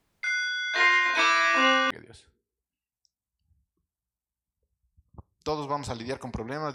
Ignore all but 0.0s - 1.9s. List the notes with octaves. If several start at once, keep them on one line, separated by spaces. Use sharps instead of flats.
F#6 C7
F4 G6 A#6
E4 D6 C#7 D#7
C4 F#6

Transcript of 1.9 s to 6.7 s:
que Dios. Todos vamos a lidiar con problemas,